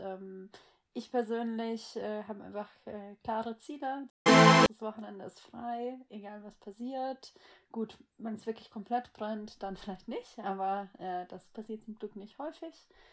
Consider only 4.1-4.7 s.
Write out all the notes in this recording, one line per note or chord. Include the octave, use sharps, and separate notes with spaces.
E3 A3 C4 C6